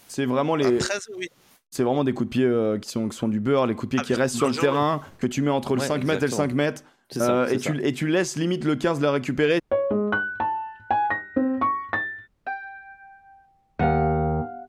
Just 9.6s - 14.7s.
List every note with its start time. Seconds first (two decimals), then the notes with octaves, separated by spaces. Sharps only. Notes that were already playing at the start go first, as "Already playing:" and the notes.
9.71 C#5
9.91 G#3
10.12 F#6
10.40 A5
10.91 G#5
11.10 A#6
11.36 C4
11.61 C#6
11.93 A6
12.46 G5
13.79 D#2 F5 F#5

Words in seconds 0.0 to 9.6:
C'est vraiment À les. 13, oui. C'est vraiment des coups de pied euh, qui, sont, qui sont du beurre, les coups de pied Ah, qui restent sur le terrain, que tu mets entre le Ouais, 5 mètres et le exactement. 5 mètres. Ça, euh, et, tu, et tu laisses limite le 15 le récupérer.